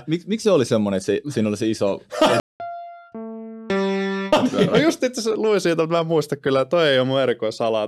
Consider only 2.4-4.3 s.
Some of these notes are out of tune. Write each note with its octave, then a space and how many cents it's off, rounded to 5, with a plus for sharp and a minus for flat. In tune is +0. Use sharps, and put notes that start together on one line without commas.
F5 -20
A3 +25
G3 -15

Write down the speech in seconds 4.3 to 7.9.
no just itse luin siitä, mutta mä en muista kyllä, toi ei ole mun erikoisala,